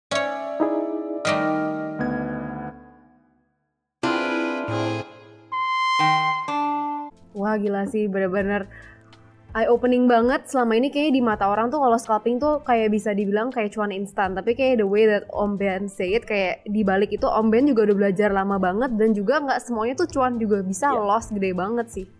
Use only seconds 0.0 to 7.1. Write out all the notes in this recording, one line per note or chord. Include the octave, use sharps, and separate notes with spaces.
C#4 C#5 D5 E5
D#4 E4 G#4
D#3 G3 A3 D#5 D6 F6 A#6
D2 B3 G#6
C4 D4 E4 F4 G#4 B4
A2 C4 G#4
C6
D#3 G5
D4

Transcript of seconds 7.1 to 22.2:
Wah gila sih. Benar-benar eye opening banget. Selama ini kayaknya di mata orang tuh kalau scalping tuh kayak bisa dibilang kayak cuan instan. Tapi kayak the way that Om Ben say it kayak di balik itu Om Ben juga udah belajar lama banget dan juga nggak semuanya tuh cuan juga bisa Iya. loss gede banget sih.